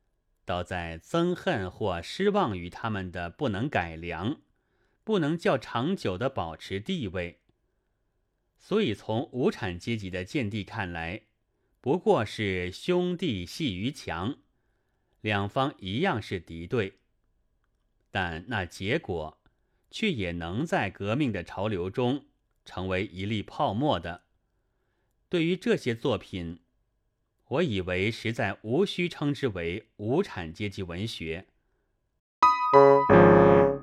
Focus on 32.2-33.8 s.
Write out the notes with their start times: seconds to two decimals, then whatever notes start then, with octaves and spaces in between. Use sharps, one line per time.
32.43 B5 D#6
32.74 C#3 B5
33.09 G#1 C#3 F3